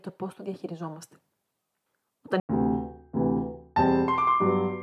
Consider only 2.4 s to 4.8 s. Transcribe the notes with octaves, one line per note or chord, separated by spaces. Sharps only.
D2 C3 E3
D2 C3 E3
E2 B2 G3 C4 A5
C6
D6
C6
G2 F#3 B3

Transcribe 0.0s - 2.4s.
το πώς το διαχειριζόμαστε. Όταν